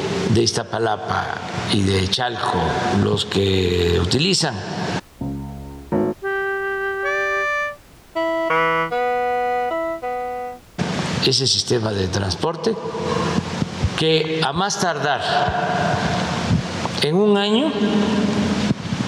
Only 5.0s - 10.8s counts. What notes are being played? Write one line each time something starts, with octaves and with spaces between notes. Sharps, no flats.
C#2
G#1 A3 B3 C#5
G4
D5
E4
E3
B3
E4
B3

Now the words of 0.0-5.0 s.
de Iztapalapa y de Chalco, los que utilizan